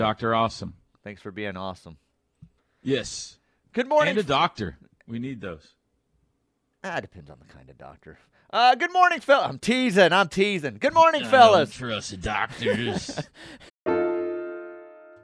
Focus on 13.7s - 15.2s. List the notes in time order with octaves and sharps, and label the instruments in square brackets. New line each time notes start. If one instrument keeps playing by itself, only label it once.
[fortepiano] D#4 F4 A4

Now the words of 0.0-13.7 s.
Doctor Awesome. Thanks for being awesome. Yes. Good morning. And a doctor. We need those. ah, depends on the kind of doctor. Uh, good morning, fellas. I'm teasing. I'm teasing. Good morning, I fellas. trust doctors.